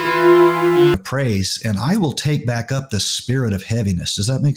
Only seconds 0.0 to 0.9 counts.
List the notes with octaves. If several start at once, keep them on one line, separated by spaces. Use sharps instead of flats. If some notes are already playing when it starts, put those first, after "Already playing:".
Already playing: E3 F4
D3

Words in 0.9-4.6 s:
of praise and I will take back up the spirit of heaviness. Does that make